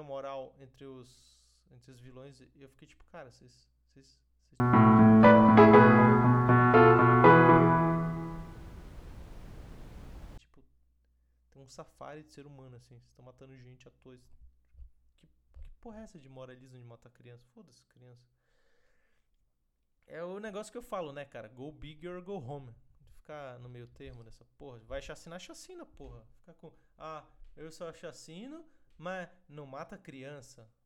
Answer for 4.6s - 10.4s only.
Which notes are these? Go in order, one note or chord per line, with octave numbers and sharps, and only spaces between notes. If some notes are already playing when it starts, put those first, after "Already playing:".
Already playing: B2
A2
A2
A2 B4 D5
A2
E4 G#4
B2 G#4 B4
B2
B2
B2
B2 F4 A4
B2
E3 G#4 B4
E3